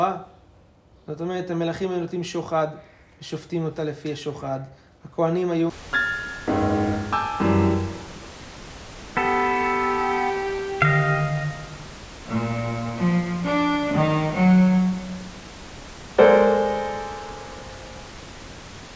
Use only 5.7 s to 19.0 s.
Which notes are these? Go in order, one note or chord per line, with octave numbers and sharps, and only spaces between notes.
F6 G#6 A6
F#1 C#2 G#2
G#5 A5 D6 E6 G6
F#2 E3 G3
B3 G4 A4
D3 D#3 D#5 F5
A#2
F3
D4
D#3
F#3
G#3 A4 A#4 C5 D5